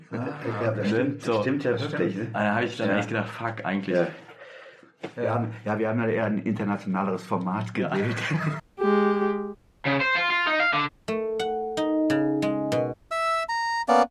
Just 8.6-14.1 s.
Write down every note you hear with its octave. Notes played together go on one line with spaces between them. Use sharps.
G#3 G4
C#3
C5
F4
F4
D#4
F5
D3
A3
F#5
D#4
C#3
G#3
B2
E5 E6
A#5
A#3 B3 C#4 D5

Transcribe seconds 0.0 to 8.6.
Ja, das stimmt, das So. stimmt ja wirklich. Ne? Da habe ich dann Ja. echt gedacht, fuck, eigentlich. Ja. Wir haben, ja, wir haben ja eher ein internationaleres Format gewählt,